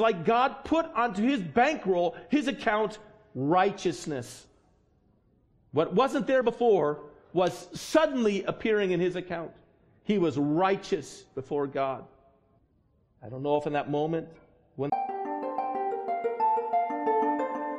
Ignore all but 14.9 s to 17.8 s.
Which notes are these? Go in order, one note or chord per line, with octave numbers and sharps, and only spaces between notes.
G5
G4
D4
C5
G5
G4
A#4
F5
A#4
A5
A#4
F5
D4
A4
D4
C5
D4